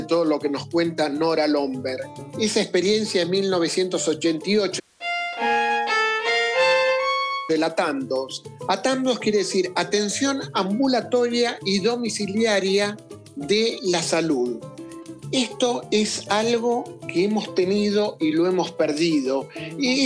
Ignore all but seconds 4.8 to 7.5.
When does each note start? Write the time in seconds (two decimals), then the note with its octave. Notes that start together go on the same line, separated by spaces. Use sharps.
5.01 F5
5.37 A#3 G#5
5.87 A4
6.21 A#4 F5
6.55 C5 A5
7.00 C#6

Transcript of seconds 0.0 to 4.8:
todo lo que nos cuenta Nora Lomberg. Esa experiencia en 1988